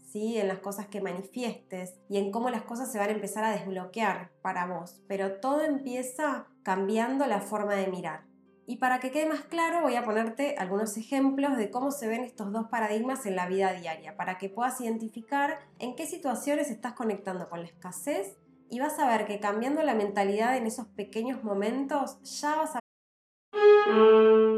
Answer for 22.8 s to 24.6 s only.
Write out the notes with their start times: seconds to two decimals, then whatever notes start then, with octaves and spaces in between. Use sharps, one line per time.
23.55 G#4
23.91 A3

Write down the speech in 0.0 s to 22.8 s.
en las cosas que manifiestes y en cómo las cosas se van a empezar a desbloquear para vos. Pero todo empieza cambiando la forma de mirar. Y para que quede más claro, voy a ponerte algunos ejemplos de cómo se ven estos dos paradigmas en la vida diaria, para que puedas identificar en qué situaciones estás conectando con la escasez y vas a ver que cambiando la mentalidad en esos pequeños momentos ya vas a